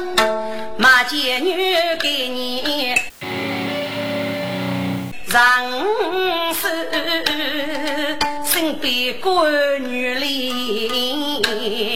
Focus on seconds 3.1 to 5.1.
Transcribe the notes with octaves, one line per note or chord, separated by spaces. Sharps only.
A2 F#3 C#4 F#4
G4
F#4
D5
A2 F#3 C#4 D5
B2 F#3 C#4